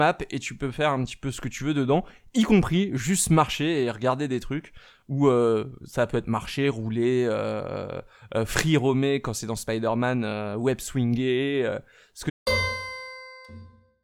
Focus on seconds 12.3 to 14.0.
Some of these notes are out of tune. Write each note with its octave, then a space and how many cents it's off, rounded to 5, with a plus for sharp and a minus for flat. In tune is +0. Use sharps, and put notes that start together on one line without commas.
C5 -20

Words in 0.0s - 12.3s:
map et tu peux faire un petit peu ce que tu veux dedans, y compris juste marcher et regarder des trucs. Ou euh, ça peut être marcher, rouler, euh, euh, free roamer quand c'est dans Spider-Man, euh, web swinger, euh, ce que